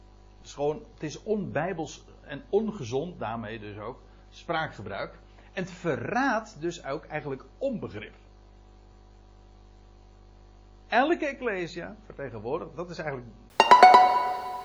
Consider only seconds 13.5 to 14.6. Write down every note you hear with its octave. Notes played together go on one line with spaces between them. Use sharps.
A#5
B5
F#5
B5